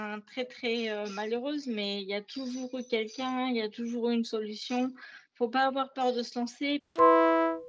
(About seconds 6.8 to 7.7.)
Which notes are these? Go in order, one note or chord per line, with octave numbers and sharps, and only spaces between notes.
E4 B4 C6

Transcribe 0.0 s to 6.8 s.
très, très euh, malheureuses, mais il y a toujours eu quelqu'un, il y a toujours eu une solution. Il faut pas avoir peur de se lancer.